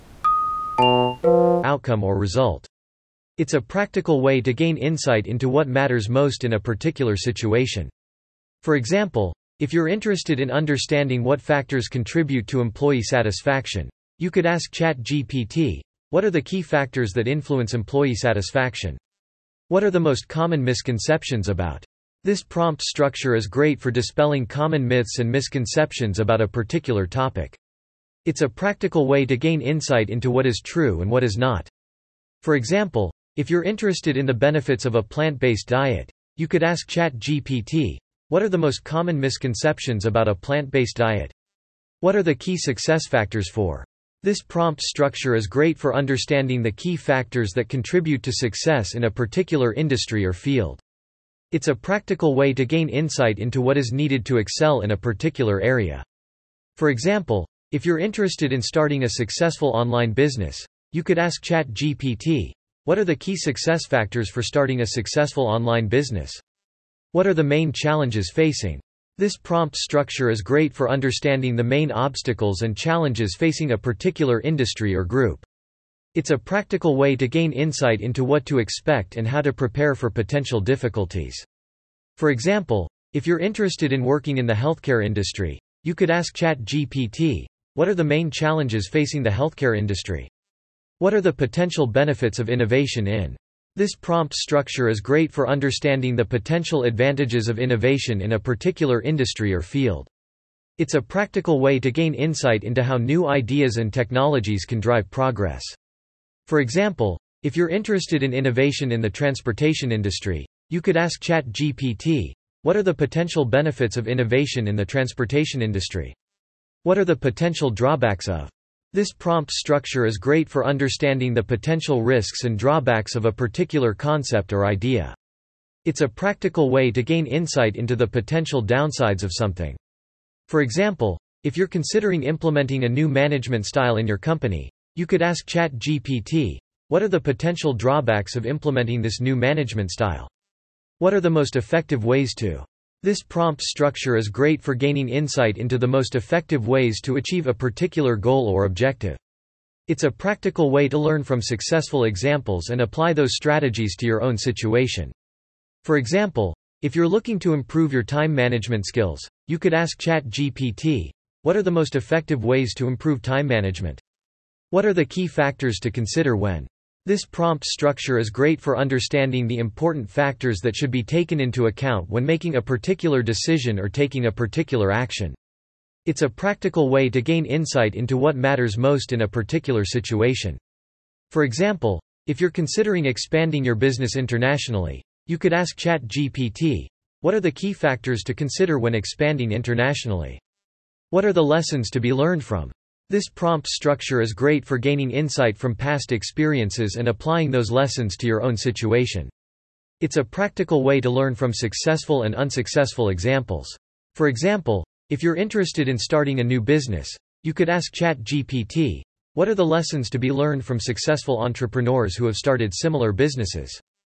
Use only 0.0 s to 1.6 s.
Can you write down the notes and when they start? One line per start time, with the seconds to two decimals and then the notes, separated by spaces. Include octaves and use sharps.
0.24 D#6
0.78 B2 A5 F7
1.24 F3 B4